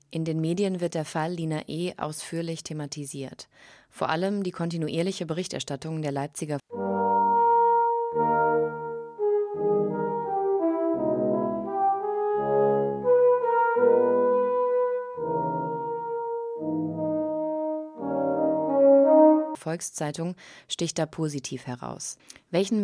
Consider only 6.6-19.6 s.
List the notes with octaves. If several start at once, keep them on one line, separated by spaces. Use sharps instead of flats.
G2 G3 A#3 A#4
D#2 D#3 A#3 A#4
A#4
G#4
E2 D#3 G3 G#4
A#4
G4
E4
C#2 B2 G#3 B3 D#4
E4
G4
G#4
C#2 C#3 G#3
B4
A#4
A#2 G#3 B3 B4
D#2 C#3 E3 A#4
G#2 E3 A#3 D#4
D#4
G2 D#3 G3 A#3 C#4
D#4
C#4
D#4